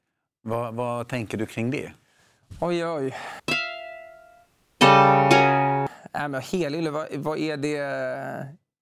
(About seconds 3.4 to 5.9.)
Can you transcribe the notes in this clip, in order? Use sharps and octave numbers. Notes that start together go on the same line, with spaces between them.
E5 F5
C#3 G3 A4 D#5
C#4 F#4 G#4 A#4